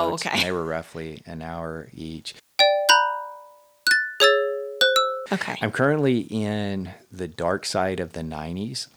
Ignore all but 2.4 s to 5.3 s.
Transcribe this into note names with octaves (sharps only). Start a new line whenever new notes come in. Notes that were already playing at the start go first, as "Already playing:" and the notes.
D5 G5
A#5 B5 F#6 G6
F#6 A6
G#4 C#5 E6 A6
C5 F#6
E6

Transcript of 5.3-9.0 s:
Okay. I'm currently in the dark side of the 90s.